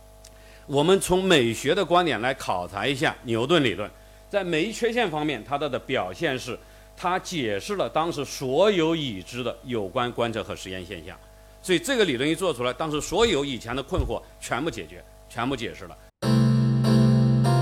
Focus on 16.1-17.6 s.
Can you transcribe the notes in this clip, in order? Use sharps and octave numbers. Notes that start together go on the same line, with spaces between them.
C2 C3 E3 A3 C4
C2 C3 E3 A3 C4
C3 E3 A#3 F4